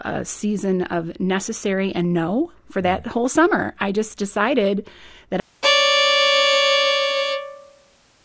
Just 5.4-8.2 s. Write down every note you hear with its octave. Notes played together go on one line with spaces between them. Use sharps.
C#5 D5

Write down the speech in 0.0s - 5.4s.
a season of necessary and no for that whole summer. I just decided that